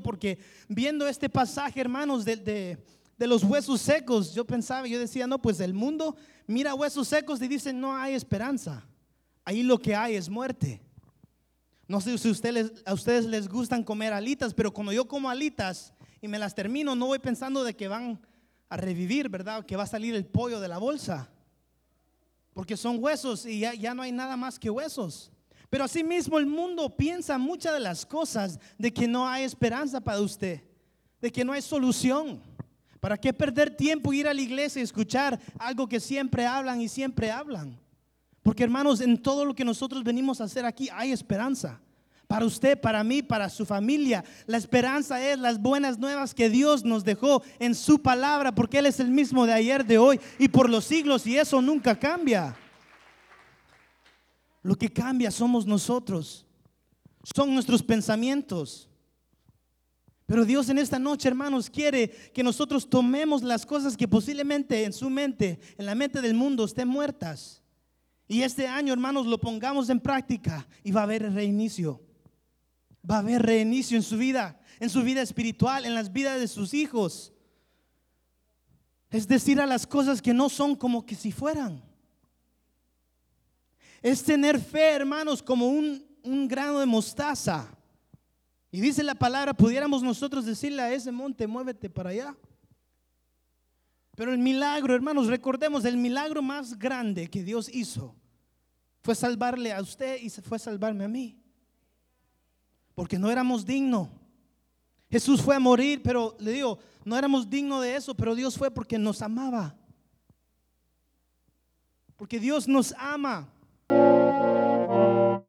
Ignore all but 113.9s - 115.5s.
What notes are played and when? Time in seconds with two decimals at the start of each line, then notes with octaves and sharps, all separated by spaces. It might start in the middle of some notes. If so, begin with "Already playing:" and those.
Already playing: A#2 F3 C#4
114.33 A#2 F3
114.85 A#2 G3 A#3
114.95 A3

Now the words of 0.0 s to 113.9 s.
porque viendo este pasaje, hermanos, de, los huesos secos, yo pensaba, yo decía, no, pues el mundo mira huesos secos y dice, no hay esperanza. Ahí lo que hay es muerte. No sé si ustedes, a ustedes les gustan comer alitas, pero cuando yo como alitas y me las termino, no voy pensando de que van a revivir, ¿verdad? Que va a salir el pollo de la bolsa. Porque son huesos y ya, ya no hay nada más que huesos. Pero asimismo el mundo piensa muchas de las cosas de que no hay esperanza para usted, de que no hay solución. ¿Para qué perder tiempo ir a la iglesia y escuchar algo que siempre hablan y siempre hablan? Porque hermanos, en todo lo que nosotros venimos a hacer aquí hay esperanza. Para usted, para mí, para su familia. La esperanza es las buenas nuevas que Dios nos dejó en su palabra, porque Él es el mismo de ayer, de hoy y por los siglos, y eso nunca cambia. Lo que cambia somos nosotros. Son nuestros pensamientos. Pero Dios en esta noche, hermanos, quiere que nosotros tomemos las cosas que posiblemente en su mente, en la mente del mundo, estén muertas. Y este año, hermanos, lo pongamos en práctica y va a haber reinicio. Va a haber reinicio en su vida, en su vida espiritual, en las vidas de sus hijos. Es decir, a las cosas que no son como que si fueran. Es tener fe, hermanos, como un, grano de mostaza. Y dice la palabra, pudiéramos nosotros decirle a ese monte, muévete para allá. Pero el milagro, hermanos, recordemos, el milagro más grande que Dios hizo fue salvarle a usted y fue salvarme a mí. Porque no éramos dignos. Jesús fue a morir, pero le digo, no éramos dignos de eso, pero Dios fue porque nos amaba. Porque Dios nos ama.